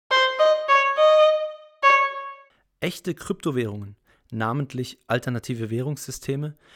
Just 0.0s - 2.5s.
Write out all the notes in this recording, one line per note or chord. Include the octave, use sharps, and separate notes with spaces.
C5
D#5
C#5
D#5
C#5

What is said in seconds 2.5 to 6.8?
Echte Kryptowährungen, namentlich alternative Währungssysteme,